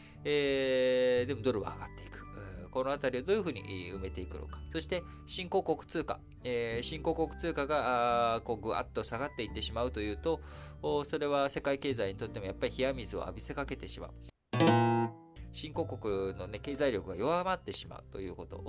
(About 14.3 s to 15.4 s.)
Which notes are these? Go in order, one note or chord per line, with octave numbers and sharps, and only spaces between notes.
B2
E3
A#2